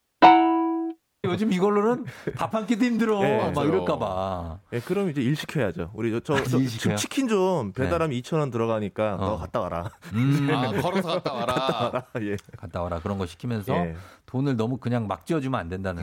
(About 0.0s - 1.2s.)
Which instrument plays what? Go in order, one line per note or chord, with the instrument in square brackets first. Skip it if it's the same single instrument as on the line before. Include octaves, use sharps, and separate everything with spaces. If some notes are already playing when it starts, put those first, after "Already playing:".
[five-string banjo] E4 F#5 A#5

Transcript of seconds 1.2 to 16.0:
요즘 이걸로는 밥 한 끼도 힘들어. 네, 막. 이럴까 봐. 예, 그럼 이제 일 시켜야죠. 우리 저, 저, 아, 저? 치킨 좀 배달하면 2천 원 들어가니까 너 갔다 와라. 음. 아, 걸어서 갔다 와라. 예. 갔다 와라 그런 거 시키면서 예. 돈을 너무 그냥 막 쥐어주면 안 된다는.